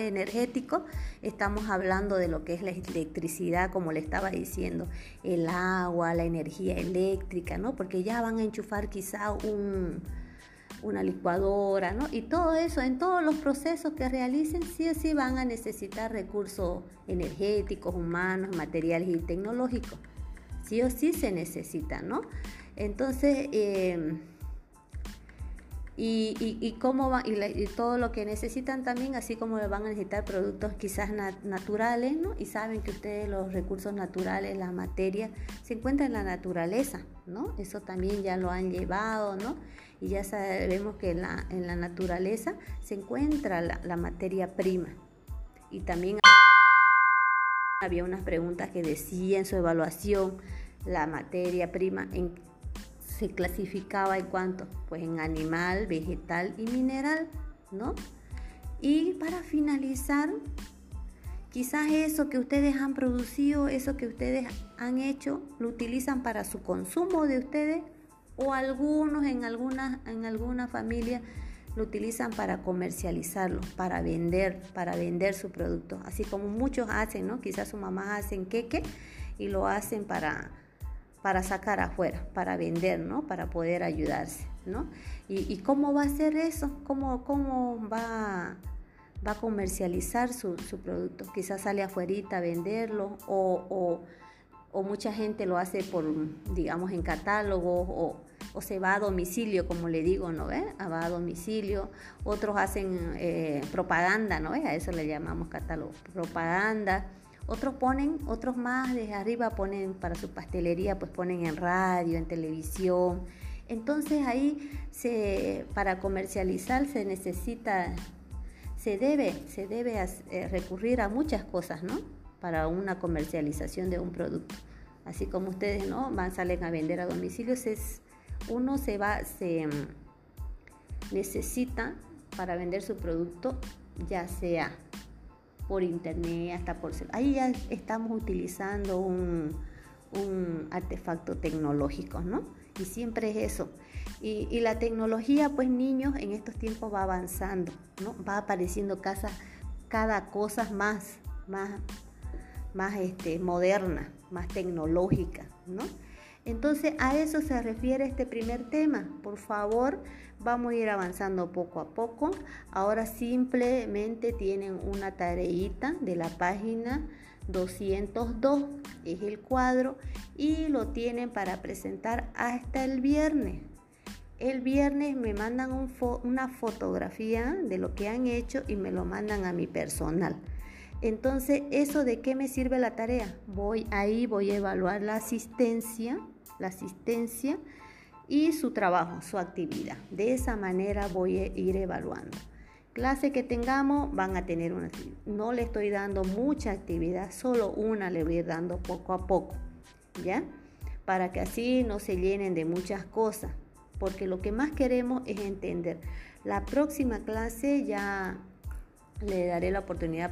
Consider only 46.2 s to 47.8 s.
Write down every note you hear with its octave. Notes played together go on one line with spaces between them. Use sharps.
C6 D6 F#6 G6 C7